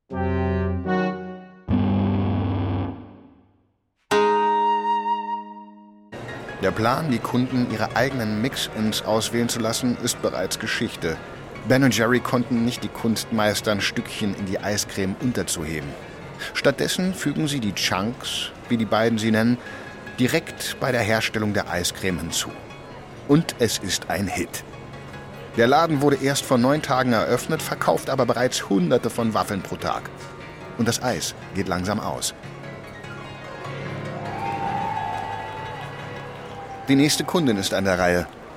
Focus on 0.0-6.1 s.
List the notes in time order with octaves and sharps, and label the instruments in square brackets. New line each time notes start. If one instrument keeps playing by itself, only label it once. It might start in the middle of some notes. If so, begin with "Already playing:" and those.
[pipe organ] F2 [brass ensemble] C3 G4 [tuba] F#3
[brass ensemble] D#3 C#4 F#4 [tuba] F#3
[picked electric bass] D#1 G2 G3 B3
[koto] G#3 D#4 [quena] A#5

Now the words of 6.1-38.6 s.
Der Plan, die Kunden ihre eigenen Mix-Ins auswählen zu lassen, ist bereits Geschichte. Ben und Jerry konnten nicht die Kunst meistern, Stückchen in die Eiscreme unterzuheben. Stattdessen fügen sie die Chunks, wie die beiden sie nennen, direkt bei der Herstellung der Eiscreme hinzu. Und es ist ein Hit. Der Laden wurde erst vor neun Tagen eröffnet, verkauft aber bereits Hunderte von Waffeln pro Tag. Und das Eis geht langsam aus. Die nächste Kundin ist an der Reihe.